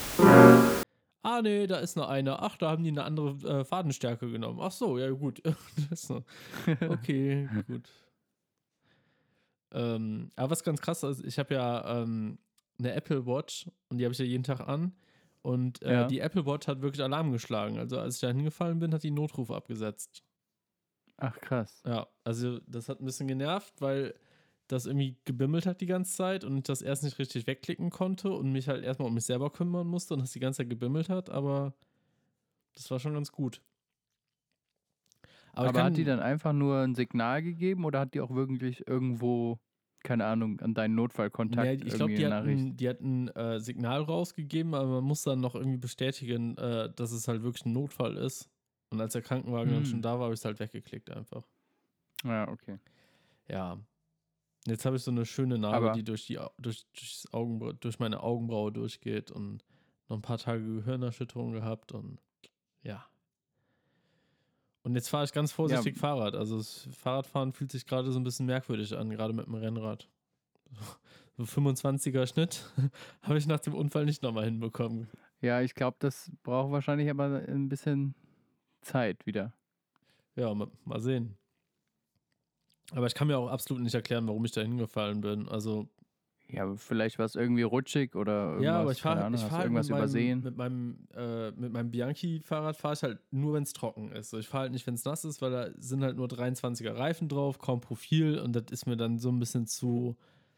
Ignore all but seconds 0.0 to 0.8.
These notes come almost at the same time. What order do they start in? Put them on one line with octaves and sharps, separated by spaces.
F3 G3 B2 C#4 A#3